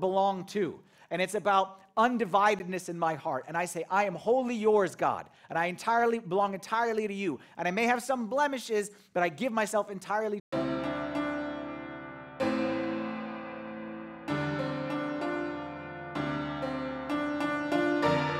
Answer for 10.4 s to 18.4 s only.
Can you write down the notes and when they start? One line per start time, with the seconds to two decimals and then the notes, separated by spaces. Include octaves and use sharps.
10.52 D2 C3 G3 C4 E4
10.84 D4
11.15 D4
12.40 A1 A2 E3 C4
14.28 E2 D3 G3 D4
14.59 C4
14.90 D4
15.21 D4 F4
16.15 D2 C3 G3 D4
16.62 C4
17.10 D4
17.40 D4
17.72 D4 F4
18.02 F1 F2 D3 A#4 D5